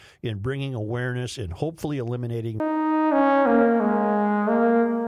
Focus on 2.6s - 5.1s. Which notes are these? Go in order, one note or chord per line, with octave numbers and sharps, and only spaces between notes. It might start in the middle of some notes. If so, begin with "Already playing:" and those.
Already playing: D#4
C#4
A#3
G#3
A#3